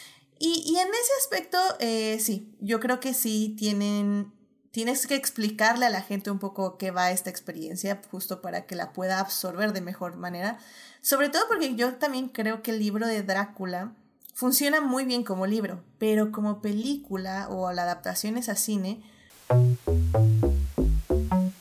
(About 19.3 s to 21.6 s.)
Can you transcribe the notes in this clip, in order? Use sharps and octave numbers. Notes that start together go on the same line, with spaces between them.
B2
E2
A2
C#2
G#1
D2
F#3